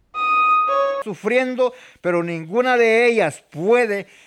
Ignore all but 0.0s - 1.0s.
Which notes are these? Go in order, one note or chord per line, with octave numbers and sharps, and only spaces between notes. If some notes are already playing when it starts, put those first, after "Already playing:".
D#6
C#5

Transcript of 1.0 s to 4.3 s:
sufriendo, pero ninguna de ellas puede